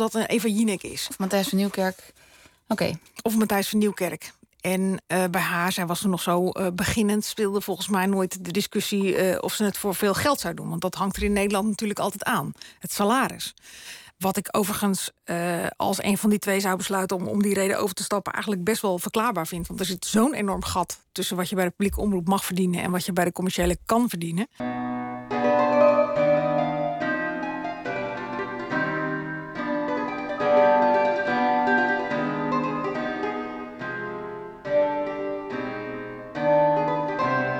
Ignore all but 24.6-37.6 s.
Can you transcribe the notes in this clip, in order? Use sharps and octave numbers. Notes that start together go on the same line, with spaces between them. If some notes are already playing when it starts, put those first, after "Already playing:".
Already playing: B2 B3 D#4
B2 B3 D4 G#4
B4
C5
D5
D#5
D5
D#3 B3 D4 D5
D#5
F5
F3 C4 D#4
G#5
F5
B2 G3 D4 B4
B4
F4
F4
G4
F4
D#3 G3 C4 D#4 G4
F3 B3 D4
B4
G#4
G5
G5
D5
D3 G3 B3 D4 G#4
G#4
G4
F4
G4
F4
G4
F3 B3 D4 F4
G4
F4
G4
B4
D#3 G#3 B3 D4
C5
G#4
G4
F3 B3 D#4
G#4
C3 F3 G#3
D3 G3 D4
G4
B2 G#3 C4 D#4
D#3 B3 D4
G#4
B4
G4
C3 G3 B3 C5